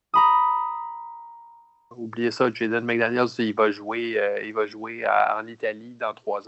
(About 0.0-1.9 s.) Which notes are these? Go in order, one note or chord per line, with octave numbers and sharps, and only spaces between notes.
A#5 B5 D#6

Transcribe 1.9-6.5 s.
Oubliez ça, Jaden McDaniels, il va jouer, euh, il va jouer en Italie dans trois